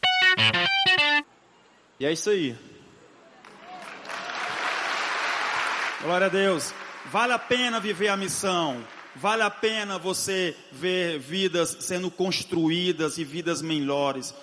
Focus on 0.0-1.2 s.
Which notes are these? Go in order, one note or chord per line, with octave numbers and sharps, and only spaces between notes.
F#5
F#4
A2
F3
G5
F#4
D4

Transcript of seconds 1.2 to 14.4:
E é isso aí. Glória a Deus. Vale a pena viver a missão. Vale a pena você ver vidas sendo construídas e vidas melhores.